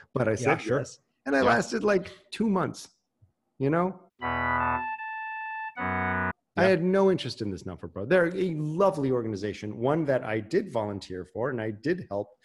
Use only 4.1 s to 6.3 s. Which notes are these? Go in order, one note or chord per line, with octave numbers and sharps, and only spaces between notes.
E2 B2 B3 B5
A5
A5
F#2 F#3 B3 F#5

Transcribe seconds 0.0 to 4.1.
But I said sure. yes, and I Yeah. lasted like two months. You know,